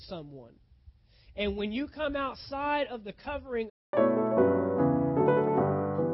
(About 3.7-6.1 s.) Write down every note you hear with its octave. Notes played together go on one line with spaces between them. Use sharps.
D5
B2 A3 E4 C#5
A4
C#5
G2 F#3 C#4 B4
E2 C#3 E3
D3 F#3 A3 A4
B4
A4
A4
F#4
G2 D3 G3 G4
E3 B3